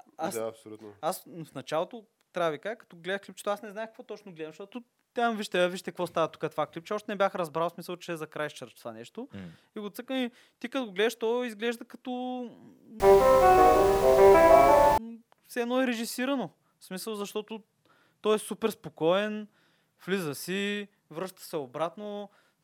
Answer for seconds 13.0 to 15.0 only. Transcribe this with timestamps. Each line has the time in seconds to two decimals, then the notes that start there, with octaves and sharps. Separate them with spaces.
13.03 G3
13.20 C4
13.42 F#4
13.58 D#3
13.75 G3
14.02 C3
14.18 G3
14.34 E4
14.49 C#3
14.68 D4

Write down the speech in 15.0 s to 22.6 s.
все едно е режисирано. В смисъл, защото той е супер спокоен, влиза си, връща се обратно,